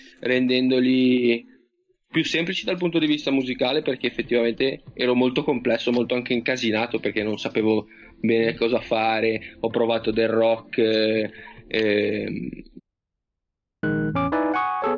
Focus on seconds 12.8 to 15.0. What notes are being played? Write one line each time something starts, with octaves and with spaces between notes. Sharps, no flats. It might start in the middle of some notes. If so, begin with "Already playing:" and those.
A#1 D#3 G#3 F#6
A1 E2 C#4 D6
D#4 E4 B4 D5 E5 G#5
F#5 G#5 C#6 D#6
B3 G#4 A4 C#5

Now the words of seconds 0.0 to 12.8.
rendendoli più semplici dal punto di vista musicale perché effettivamente ero molto complesso, molto anche incasinato perché non sapevo bene cosa fare, ho provato del rock eh, ehm,